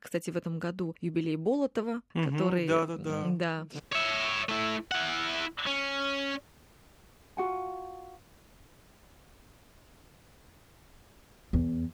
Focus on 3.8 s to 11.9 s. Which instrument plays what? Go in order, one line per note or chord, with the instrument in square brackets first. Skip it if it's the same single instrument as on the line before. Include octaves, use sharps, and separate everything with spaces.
[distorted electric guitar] C#5 E5
A3 E4
E4 F#5
C#4
[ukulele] F4 F#4 F#5 G#5
[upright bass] E2